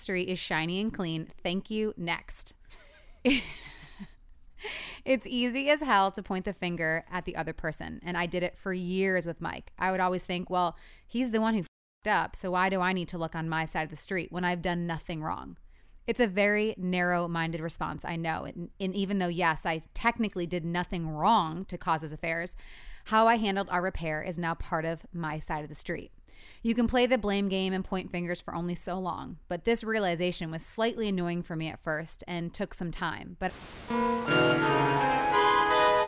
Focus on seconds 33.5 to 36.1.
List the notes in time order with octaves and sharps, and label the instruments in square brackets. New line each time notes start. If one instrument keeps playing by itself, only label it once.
[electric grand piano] A#3 [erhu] B4
[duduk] B2 [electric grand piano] D3 E3 [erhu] F6
[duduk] C#3 [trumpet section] A#3 D#4 [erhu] A4
[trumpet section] C4 [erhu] G#5
[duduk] G#4 [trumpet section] B4 C6
[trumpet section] B4 D#5 [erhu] A5